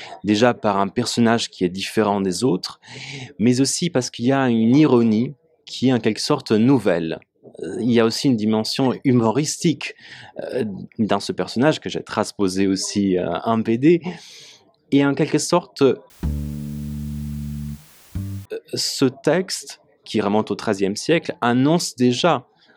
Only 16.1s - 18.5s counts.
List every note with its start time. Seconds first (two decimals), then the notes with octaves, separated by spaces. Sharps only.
16.23 D2
18.15 G2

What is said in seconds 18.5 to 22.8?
ce texte, qui remonte au XIIIe siècle, annonce déjà